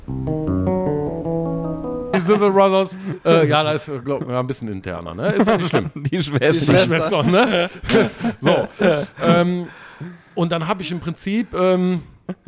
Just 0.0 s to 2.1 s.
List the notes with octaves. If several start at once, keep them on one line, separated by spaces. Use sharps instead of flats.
C2
D#3
F#2
F#3
D3
E3
E3
C#4
D#4
B3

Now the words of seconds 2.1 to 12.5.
Die Sizzle Brothers. Äh, ja, da ist, glaube ich, ein bisschen interner, ne? Ist ja nicht schlimm. Die Schwestern. Die Schwestern, ne? so. ähm, und dann habe ich im Prinzip, ähm,